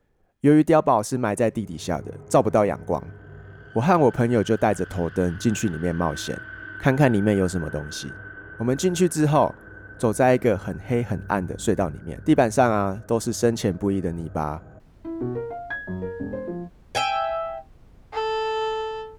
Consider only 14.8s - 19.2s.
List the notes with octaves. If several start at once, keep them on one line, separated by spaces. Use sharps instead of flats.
E4
B2
A#4
F5
G#6
F#2
A#4
E1
C5
F3
E5 G5 G#5
A4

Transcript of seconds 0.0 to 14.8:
由于碉堡是埋在地底下的，照不到阳光。我和我朋友就带着头灯进去里面冒险，看看里面有什么东西。我们进去之后，走在一个很黑很暗的隧道里面，地板上啊都是深浅不一的泥巴，